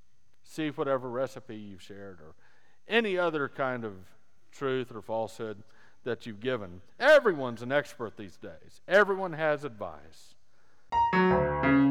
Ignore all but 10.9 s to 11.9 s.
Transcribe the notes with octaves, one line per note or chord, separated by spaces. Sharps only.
A#5
F#3
D2
C#3